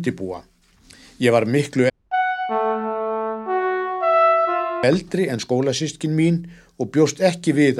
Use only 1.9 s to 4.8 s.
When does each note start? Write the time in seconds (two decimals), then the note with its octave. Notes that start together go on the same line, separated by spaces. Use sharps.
2.12 F#5
2.49 A3
2.83 A3
3.47 F#4
4.02 E5
4.48 F4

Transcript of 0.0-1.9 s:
undibúa. Ég var miklu